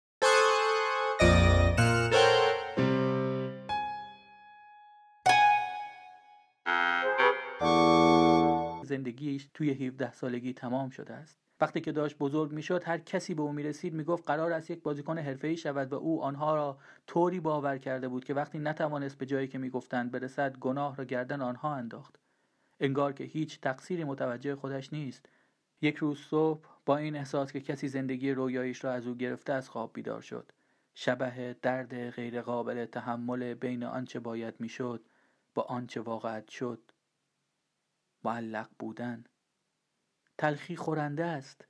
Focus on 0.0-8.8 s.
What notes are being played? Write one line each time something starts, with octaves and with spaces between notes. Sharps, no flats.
A4 C5 G#5 C#6 D#6 F#6
A#1 F2 D5 D#5 A#6
A#2 F6 F#6 C#7 E7
A4 A#4 C5 C#5 F#5 G5
C3 G3 C4
G#5
F#5 G#5
F2
G#4 C5
C3 G#4 B4 C#6
E2 D3 C#6 D6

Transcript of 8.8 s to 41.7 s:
زندگیش توی 17 سالگی تمام شده است. وقتی که داشت بزرگ می‌شد هر کسی به او می‌رسید می‌گفت قرار است یک بازیکن حرفه‌ای شود و او آنها را طوری باور کرده بود که وقتی نتوانست به جایی که می‌گفتند برسد گناه را گردن آنها انداخت. انگار که هیچ تقصیری متوجه خودش نیست. یک روز صبح با این احساس که کسی زندگی رویاییش را از او گرفته از خواب بیدار شد. شبه درد غیرقابل تحمل بین آنچه باید می‌شد با آنچه واقعت شد معلق بودن. تلخی خورنده است.